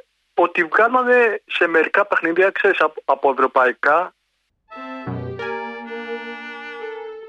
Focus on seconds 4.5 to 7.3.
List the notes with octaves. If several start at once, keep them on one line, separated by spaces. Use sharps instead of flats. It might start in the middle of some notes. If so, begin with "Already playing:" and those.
C4 E5 A5
F#2 B2 G#3 G4
A#3 A#4 D5 G#5
D4
A4